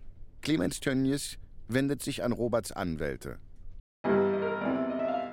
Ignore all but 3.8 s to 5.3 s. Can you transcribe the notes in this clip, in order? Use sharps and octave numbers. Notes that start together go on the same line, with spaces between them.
G2 E3 G3 A#3 D#5
D#5
A#4
E2 C3 E3 D5
D#5
E5
F5